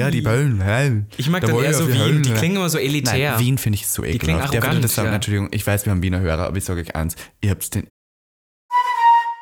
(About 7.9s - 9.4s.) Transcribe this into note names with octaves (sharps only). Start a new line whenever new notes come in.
B5
B5
A#5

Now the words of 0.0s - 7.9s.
Ja, die Böllen. Hey. Ich mag Da dann eher so die Wien. Höllen, Die klingen immer so elitär. Nein, Wien finde ich so ekelhaft. Ich arrogant, das sagen? ja. Entschuldigung, ich weiß, wir haben Wiener Hörer, aber ich sage euch eins, ihr habt den